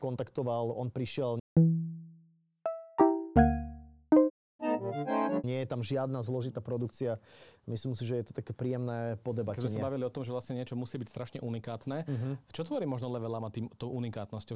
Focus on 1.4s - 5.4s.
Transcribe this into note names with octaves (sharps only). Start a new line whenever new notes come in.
E3
E5
E4 G4 A#5
D2 A#3 F5 F#5 G#6 D#7
D#4 C5
A2 B3 D#4 D#5 A5 A#5
A#2 G3
D3 F5
A3 C#4 D#4 C5 G5 G#5
D3 F3 G3 A3 D4 C#5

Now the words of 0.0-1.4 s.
kontaktoval, on prišiel,